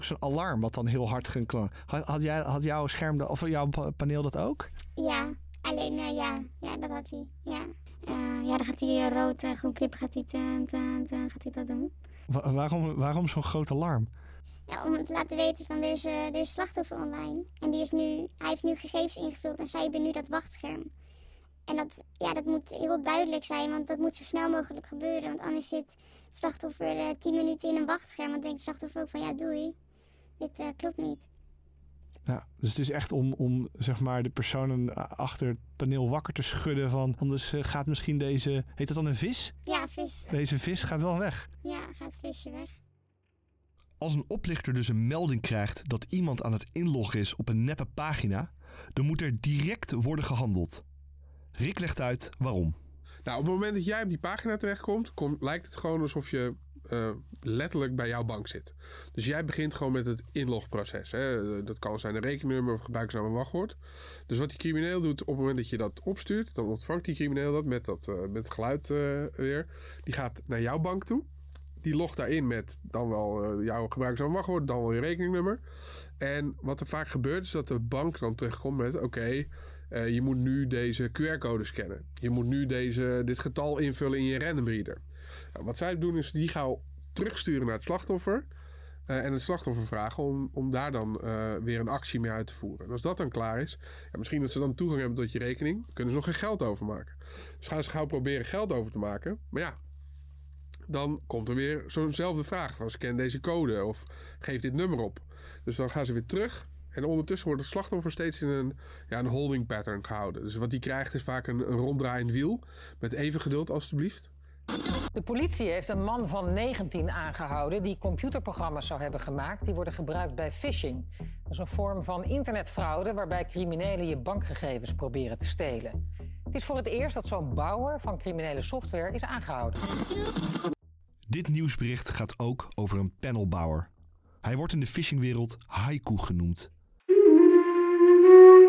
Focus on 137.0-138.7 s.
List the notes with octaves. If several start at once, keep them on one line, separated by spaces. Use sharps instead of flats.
F#4
G#4
D#4
F4
F4
F#4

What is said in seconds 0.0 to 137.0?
ook zo'n alarm wat dan heel hard ging klanken. Had, had, jij, had jouw scherm of jouw pa- paneel dat ook? Ja, alleen eh, ja, ja, dat had hij. Ja. Eh, ja, dan gaat hij eh, rood, eh, groen knip, gaat hij, te, te, te- gaat hij dat doen. Wa- waarom waarom zo'n groot alarm? Ja, om te laten weten van er is, er is slachtoffer online. En die is nu, hij heeft nu gegevens ingevuld en zij hebben nu dat wachtscherm. En dat, ja, dat moet heel duidelijk zijn, want dat moet zo snel mogelijk gebeuren. Want anders zit het slachtoffer eh, 10 minuten in een wachtscherm. Dan denkt het slachtoffer ook van ja, doei. Dit eh, klopt niet. Ja, dus het is echt om, om zeg maar de personen achter het paneel wakker te schudden van anders eh, gaat misschien deze, heet dat dan een vis? Ja, vis. Deze vis gaat wel weg. Ja, gaat het visje weg. Als een oplichter dus een melding krijgt dat iemand aan het inloggen is op een neppe pagina, dan moet er direct worden gehandeld. Rick legt uit waarom. Nou, op het moment dat jij op die pagina terechtkomt, komt, lijkt het gewoon alsof je eh, letterlijk bij jouw bank zit. Dus jij begint gewoon met het inlogproces. Hè. Dat kan zijn een rekeningnummer of gebruikersnaam en wachtwoord. Dus wat die crimineel doet op het moment dat je dat opstuurt, dan ontvangt die crimineel dat met, dat, eh, met geluid eh, weer. Die gaat naar jouw bank toe. Die logt daarin met dan wel eh, jouw gebruikersnaam en wachtwoord, dan wel je rekeningnummer. En wat er vaak gebeurt is dat de bank dan terugkomt met... oké, eh, je moet nu deze QR-code scannen. Je moet nu deze, dit getal invullen in je random reader. Nou, wat zij doen is die gauw terugsturen naar het slachtoffer. eh, en het slachtoffer vragen om, om daar dan eh, weer een actie mee uit te voeren. En als dat dan klaar is, ja, misschien dat ze dan toegang hebben tot je rekening, kunnen ze nog geen geld overmaken. Dus gaan ze gauw proberen geld over te maken. Maar ja, dan komt er weer zo'nzelfde vraag van scan deze code of geef dit nummer op. Dus dan gaan ze weer terug. En ondertussen wordt het slachtoffer steeds in een, ja, een holding pattern gehouden. Dus wat die krijgt is vaak een, een ronddraaiend wiel. Met even geduld alstublieft. De politie heeft een man van 19 aangehouden die computerprogramma's zou hebben gemaakt die worden gebruikt bij phishing. Dat is een vorm van internetfraude waarbij criminelen je bankgegevens proberen te stelen. Het is voor het eerst dat zo'n bouwer van criminele software is aangehouden. Dit nieuwsbericht gaat ook over een panelbouwer. Hij wordt in de phishingwereld Haiku genoemd.